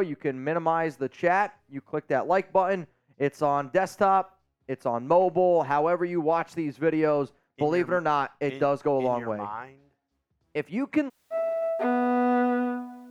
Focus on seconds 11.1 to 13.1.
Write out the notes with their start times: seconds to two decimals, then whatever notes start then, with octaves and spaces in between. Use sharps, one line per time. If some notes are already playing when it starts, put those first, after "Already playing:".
11.32 E5
11.80 B3